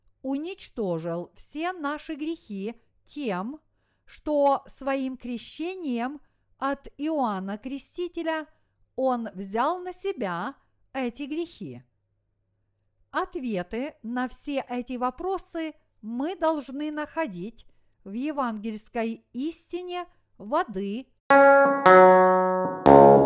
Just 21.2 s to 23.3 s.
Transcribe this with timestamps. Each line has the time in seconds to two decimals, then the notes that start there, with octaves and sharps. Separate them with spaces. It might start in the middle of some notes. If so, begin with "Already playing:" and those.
21.30 C#4
21.86 F#3
22.86 C#2